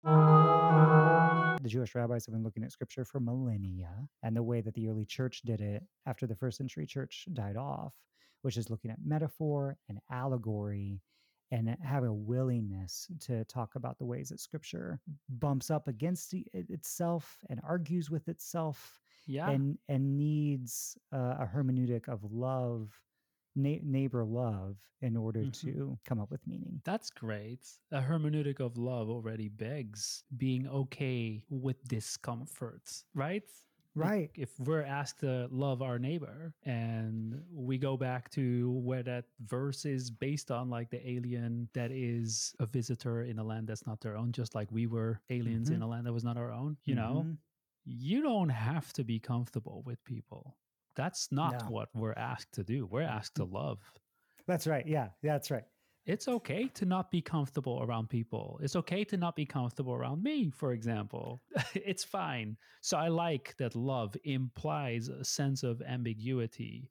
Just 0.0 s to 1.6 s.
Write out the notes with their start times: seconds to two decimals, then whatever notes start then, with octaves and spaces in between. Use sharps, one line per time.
0.05 D#3 E4
0.16 G#4
0.21 D#3
0.26 G#4
0.38 E3
0.69 D#3 F#4
0.78 E4
0.86 D#3 F#4
1.02 E3
1.35 F#4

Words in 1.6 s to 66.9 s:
the Jewish rabbis have been looking at scripture for millennia and the way that the early church did it after the first century church died off, which is looking at metaphor and allegory and have a willingness to talk about the ways that scripture bumps up against the- itself and argues with itself yeah. and and needs uh, a hermeneutic of love na- neighbor love in order Mhm. to come up with meaning That's great. A hermeneutic of love already begs being okay with discomfort, right? Right If we're asked to love our neighbor and we go back to where that verse is based on, like the alien that is a visitor in a land that's not their own, just like we were aliens in a land that was not our own, you know, Mhm. you don't have to be comfortable with people. That's not No. what we're asked to do. We're asked to love. that's right yeah that's right it's okay to not be comfortable around people. It's okay to not be comfortable around me, for example. it's fine. So I like that love implies a sense of ambiguity.